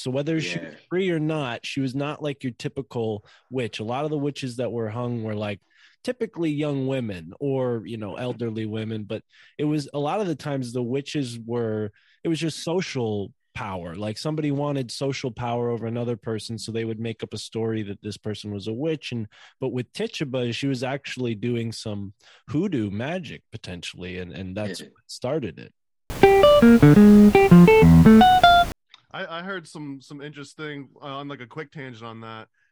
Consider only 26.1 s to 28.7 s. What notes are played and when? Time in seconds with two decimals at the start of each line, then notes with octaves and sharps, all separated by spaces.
26.23 G4
26.43 D5
26.62 A#3
26.83 D3
26.96 G#3
27.35 G4
27.51 F3
27.68 A4
27.82 E2
28.06 A3
28.21 F#5
28.44 F5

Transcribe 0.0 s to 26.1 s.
So whether she was free or not, she was not like your typical witch. A lot of the witches that were hung were like typically young women or you know elderly women but it was a lot of the times the witches were it was just social power like somebody wanted social power over another person so they would make up a story that this person was a witch and but with Tituba she was actually doing some hoodoo magic potentially and and that's what started it